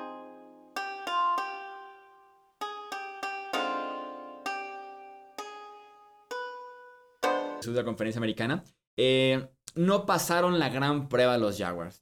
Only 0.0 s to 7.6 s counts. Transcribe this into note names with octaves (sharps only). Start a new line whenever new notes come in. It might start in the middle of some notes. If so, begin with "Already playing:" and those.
Already playing: F3 C4 D#4 G#4
G4
F4
G4
G#4
G4
G4
D3 G#3 C4 D#4 F4
G4
G#4
B4
F3 G#3 B3 D4 C5